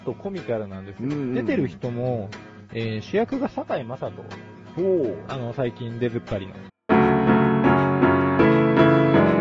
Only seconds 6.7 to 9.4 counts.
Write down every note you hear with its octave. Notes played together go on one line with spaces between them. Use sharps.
D2 C#3 F#3 A3
D2 C#3 F#3 A3
F#2 C#3 F#3 C#4
F#2 C#3 F#3 C#4
C#3 E3 A3 E4
C#3 E3 A3 E4
F#2 E3 G#3 D4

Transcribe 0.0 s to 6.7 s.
とコミカルなんですよ。うんうん出てる人も、えー主役が堺雅人。ほう。あの、最近出ずっぱりの。